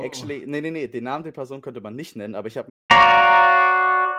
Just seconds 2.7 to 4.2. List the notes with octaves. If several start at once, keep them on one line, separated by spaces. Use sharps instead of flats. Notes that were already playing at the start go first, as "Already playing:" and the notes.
F#4 C#5 D5 F5 A#5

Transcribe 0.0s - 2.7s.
actually, nee, nee, nee, den Namen der Person könnte man nicht nennen, aber ich habe